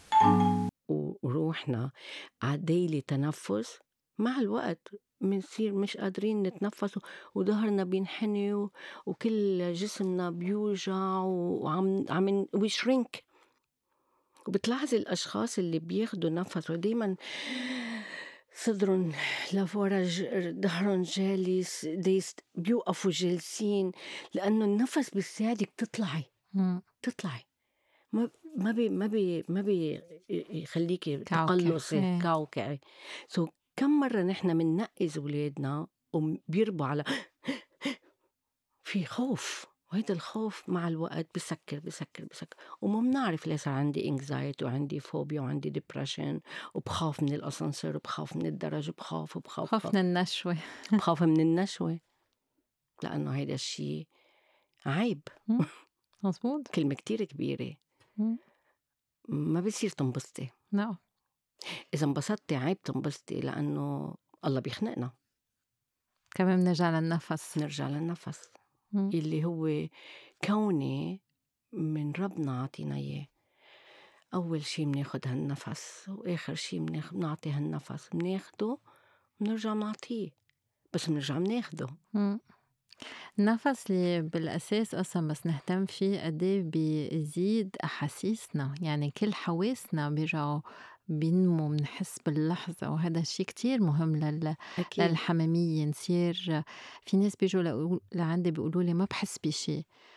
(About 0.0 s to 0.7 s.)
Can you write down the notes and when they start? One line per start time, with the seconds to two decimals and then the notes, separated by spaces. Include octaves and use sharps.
0.12 A5
0.20 G#2 F#3 B3 D4 G#5
0.40 G#5